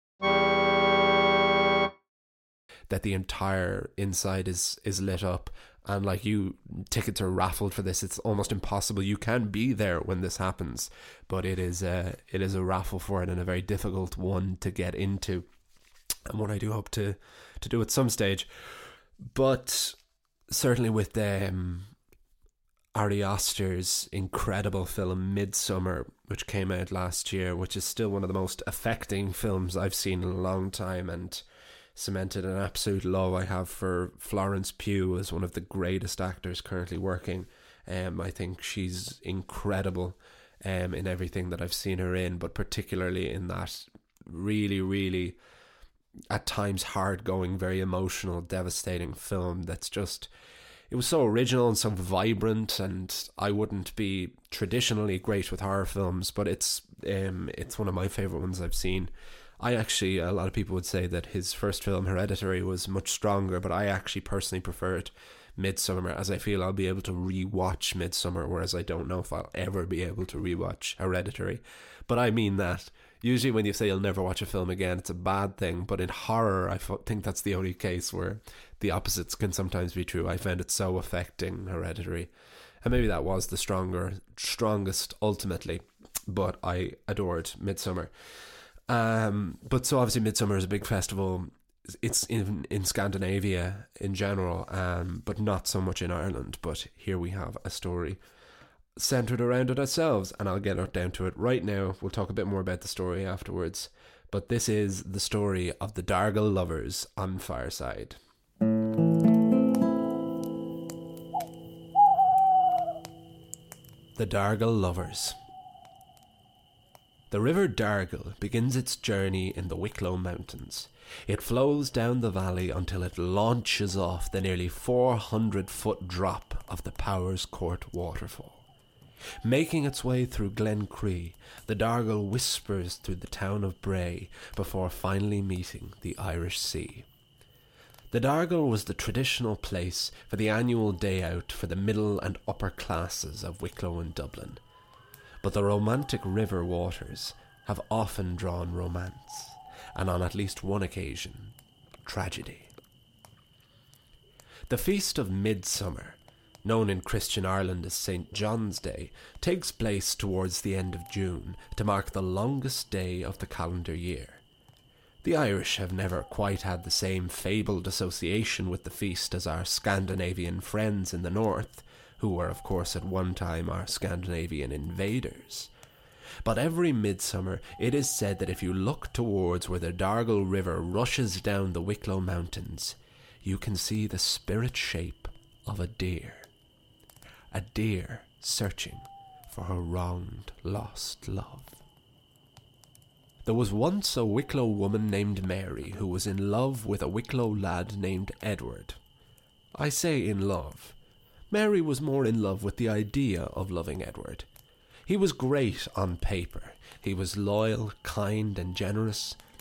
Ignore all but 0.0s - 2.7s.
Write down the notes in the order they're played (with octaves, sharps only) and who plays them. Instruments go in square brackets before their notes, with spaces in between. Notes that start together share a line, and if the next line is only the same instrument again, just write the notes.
[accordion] E2 G3 C#6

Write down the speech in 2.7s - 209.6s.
that the entire inside is is lit up. And like you tickets are raffled for this. It's almost impossible you can be there when this happens. But it is a it is a raffle for it and a very difficult one to get into. And one I do hope to to do at some stage but certainly with um Ari Aster's incredible film Midsommar, which came out last year, which is still one of the most affecting films I've seen in a long time and cemented an absolute love I have for Florence Pugh as one of the greatest actors currently working. Um, I think she's incredible um, in everything that I've seen her in, but particularly in that really, really at times hard going, very emotional, devastating film that's just it was so original and so vibrant and I wouldn't be traditionally great with horror films but it's um it's one of my favorite ones I've seen. I actually a lot of people would say that his first film Hereditary was much stronger but I actually personally prefer it Midsommar as I feel I'll be able to rewatch Midsommar whereas I don't know if I'll ever be able to rewatch Hereditary. But I mean that usually when you say you'll never watch a film again, it's a bad thing. But in horror, I think that's the only case where the opposites can sometimes be true. I found it so affecting Hereditary, and maybe that was the stronger, strongest ultimately. But I adored Midsommar. Um, but so obviously Midsummer is a big festival. It's in in Scandinavia in general, um, but not so much in Ireland. But here we have a story centered around it ourselves, and I'll get down to it right now. We'll talk a bit more about the story afterwards. But this is the story of the Dargle lovers on Fireside. The Dargle Lovers. The River Dargle begins its journey in the Wicklow Mountains. It flows down the valley until it launches off the nearly 400 foot drop of the Powerscourt waterfall. Making its way through Glen Cree, the Dargle whispers through the town of Bray before finally meeting the Irish Sea. The Dargle was the traditional place for the annual day out for the middle and upper classes of Wicklow and Dublin. But the romantic river waters have often drawn romance, and on at least one occasion, tragedy. The Feast of Midsummer known in Christian Ireland as St. John's Day, takes place towards the end of June to mark the longest day of the calendar year. The Irish have never quite had the same fabled association with the feast as our Scandinavian friends in the north, who were, of course, at one time our Scandinavian invaders. But every midsummer it is said that if you look towards where the Dargle River rushes down the Wicklow Mountains, you can see the spirit shape of a deer a deer searching for her wronged, lost love. There was once a Wicklow woman named Mary who was in love with a Wicklow lad named Edward. I say in love. Mary was more in love with the idea of loving Edward. He was great on paper. He was loyal, kind, and generous.